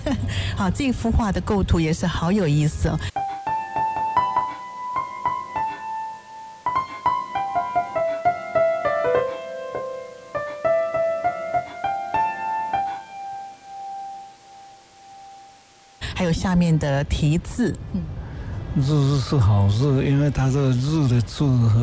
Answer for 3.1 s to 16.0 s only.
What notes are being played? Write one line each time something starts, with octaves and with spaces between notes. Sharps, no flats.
G5
A5
A5
A5
B5
B5
C6
B5
A5
B5
C6
B5
G5
F5
F5
E5
F5
E5
D5
B4
C5
C5
D5
E5
E5
F5
F5
G5
A5
G5